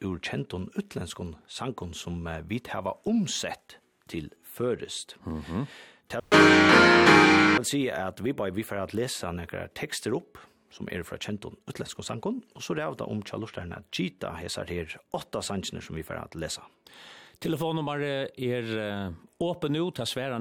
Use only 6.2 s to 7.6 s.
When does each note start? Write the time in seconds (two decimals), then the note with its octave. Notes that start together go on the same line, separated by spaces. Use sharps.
6.32 F#2 D#3 G#3 D#4 G#4
6.69 F2 F3 A#3 F4
7.06 F#2 D#3 G#3 D#4 G#4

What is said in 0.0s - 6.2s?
ur kjenton utlenskon sankon som vi hava omsett til førest. Mm -hmm. Til